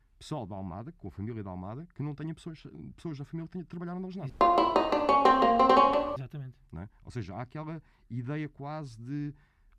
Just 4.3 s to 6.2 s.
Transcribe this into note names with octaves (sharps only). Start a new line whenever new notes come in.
F4
E4
D#4
D4
C#4
C4
A#3
C4
C4
C#4
D4